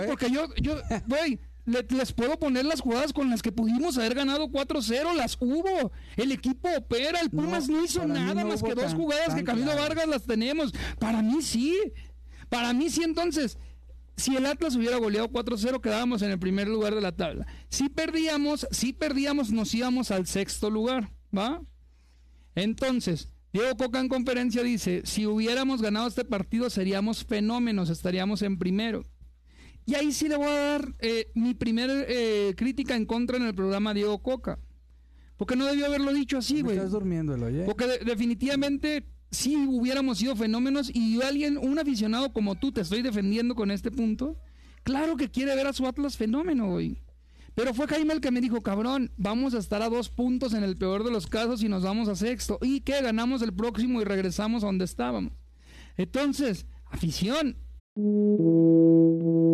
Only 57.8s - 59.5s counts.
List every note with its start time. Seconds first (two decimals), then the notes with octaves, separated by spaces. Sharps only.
57.97 G#3
58.39 E3
59.22 E3